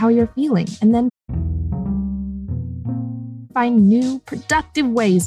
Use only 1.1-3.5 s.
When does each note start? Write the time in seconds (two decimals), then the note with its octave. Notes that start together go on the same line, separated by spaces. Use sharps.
1.29 B1 E2
1.72 C2 C#3 F#3
1.86 C#2 G3
2.48 F2 B2
2.85 A#2 A#3 C4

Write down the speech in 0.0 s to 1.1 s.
how you're feeling and then